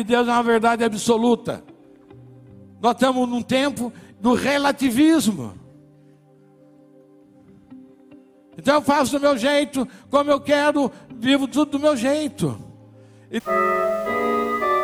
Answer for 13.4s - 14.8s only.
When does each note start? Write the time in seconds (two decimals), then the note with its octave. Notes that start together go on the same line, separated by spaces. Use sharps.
13.46 F#3 G#3 G#4 A4 D#5 E5
14.05 G2 A#3 G#4 B5 D#6
14.61 F#4 D5 D#5 A5 D6